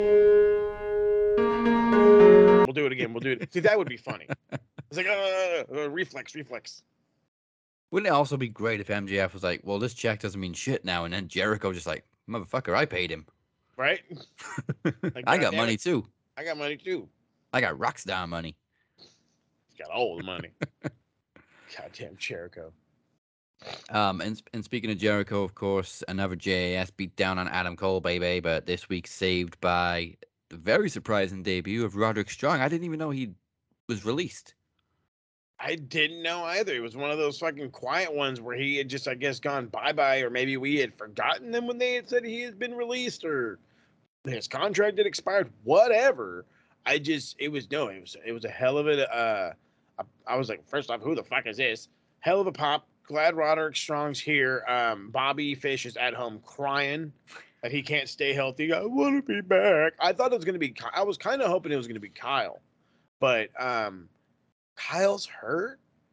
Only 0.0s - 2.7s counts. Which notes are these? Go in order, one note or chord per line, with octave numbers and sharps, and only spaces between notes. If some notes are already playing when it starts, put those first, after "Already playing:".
Already playing: G#3
A#3
A#3
G#3
F#3
A#3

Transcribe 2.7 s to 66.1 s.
We'll do it again. We'll do it. See, that would be funny. It's like uh, uh, uh, reflex, reflex. Wouldn't it also be great if MJF was like, well, this check doesn't mean shit now? And then Jericho just like, motherfucker, I paid him. Right? Like, I got money it. too. I got money too. I got Rockstar money. He's got all the money. Goddamn Jericho. Um, and and speaking of Jericho, of course, another JAS beat down on Adam Cole, baby. But this week saved by the very surprising debut of Roderick Strong. I didn't even know he was released. I didn't know either. It was one of those fucking quiet ones where he had just, I guess, gone bye bye, or maybe we had forgotten them when they had said he had been released, or his contract had expired. Whatever. I just, it was no, it was, it was a hell of a. Uh, I, I was like, first off, who the fuck is this? Hell of a pop. Glad Roderick Strong's here. Um, Bobby Fish is at home crying that he can't stay healthy. I want to be back. I thought it was going to be. I was kind of hoping it was going to be Kyle, but um, Kyle's hurt.